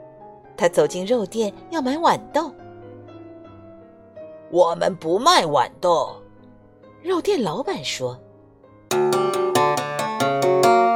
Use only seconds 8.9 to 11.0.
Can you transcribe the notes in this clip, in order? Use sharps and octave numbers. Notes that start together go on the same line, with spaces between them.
D2
G3
D2
D3
D3
A3
C#3
F#3
A#3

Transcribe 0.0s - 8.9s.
他走进肉店，要买豌豆。我们不卖豌豆。肉店老板说